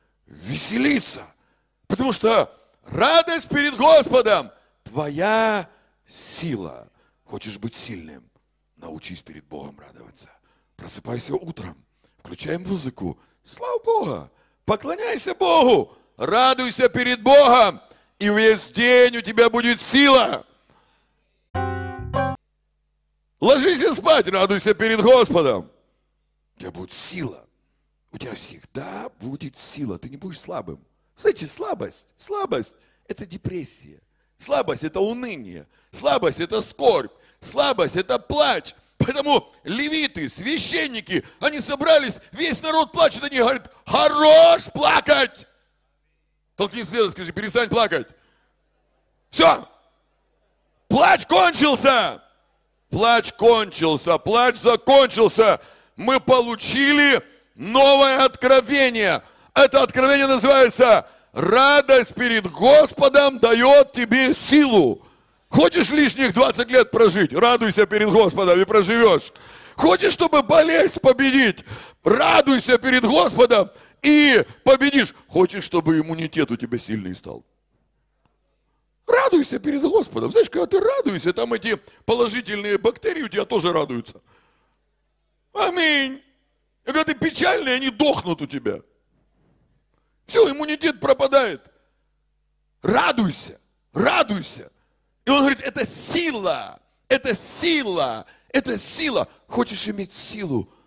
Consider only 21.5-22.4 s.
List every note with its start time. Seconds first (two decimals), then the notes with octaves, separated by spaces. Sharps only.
21.55 F#2 C4 F#4 G4
21.99 D1 G1
22.14 F#2 C#3 F#3 C4 C#5 G5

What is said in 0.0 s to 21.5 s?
веселиться. Потому что радость перед Господом– твоя сила. Хочешь быть сильным? Научись перед Богом радоваться. Просыпайся утром, включай музыку, Слава Богу! Поклоняйся Богу! Радуйся перед Богом! И весь день у тебя будет сила!